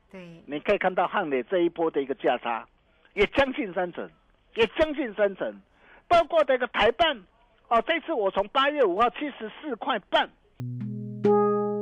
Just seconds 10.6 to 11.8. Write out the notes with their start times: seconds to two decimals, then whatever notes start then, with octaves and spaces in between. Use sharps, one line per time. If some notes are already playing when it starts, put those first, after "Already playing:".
Already playing: B2
10.81 G#3
11.24 G#3 G#4